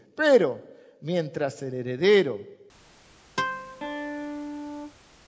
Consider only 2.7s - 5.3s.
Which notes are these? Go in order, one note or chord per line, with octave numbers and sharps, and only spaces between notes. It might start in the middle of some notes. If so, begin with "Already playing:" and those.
C5
D4